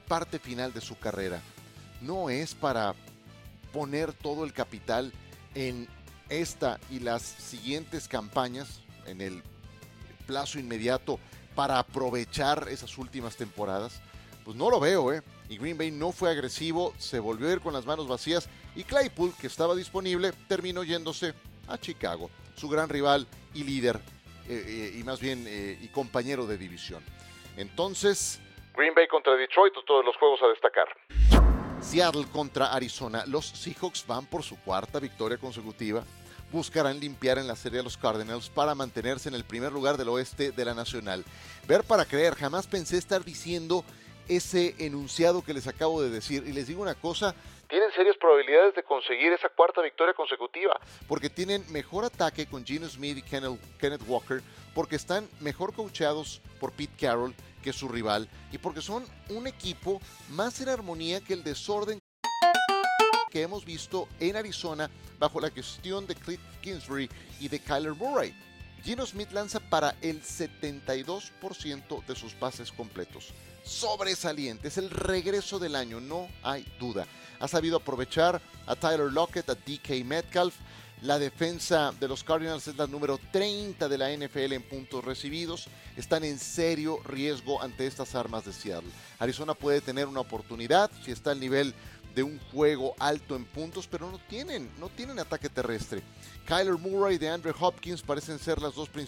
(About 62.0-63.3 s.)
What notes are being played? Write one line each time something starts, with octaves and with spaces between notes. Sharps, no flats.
A#5
F4
F#5
G4
F#5
A4
A#4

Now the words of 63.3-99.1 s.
que hemos visto en Arizona bajo la gestión de Cliff Kingsbury y de Kyler Murray. Geno Smith lanza para el 72% de sus pases completos sobresaliente. Es el regreso del año, no hay duda. Ha sabido aprovechar a Tyler Lockett, a DK Metcalf. La defensa de los Cardinals es la número 30 de la NFL en puntos recibidos. Están en serio riesgo ante estas armas de Seattle. Arizona puede tener una oportunidad si está al nivel de un juego alto en puntos, pero no tienen, no tienen ataque terrestre. Kyler Murray de Andrew Hopkins parecen ser las dos